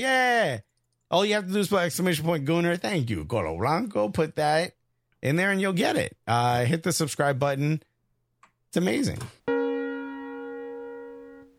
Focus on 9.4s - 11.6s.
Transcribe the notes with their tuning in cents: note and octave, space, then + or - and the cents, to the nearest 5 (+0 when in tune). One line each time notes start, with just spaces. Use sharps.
C#4 -20 A#4 +25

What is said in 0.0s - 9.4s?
Yeah. All you have to do is put exclamation point Gooner. Thank you. Colo Blanco. Put that in there and you'll get it. Uh hit the subscribe button. It's amazing.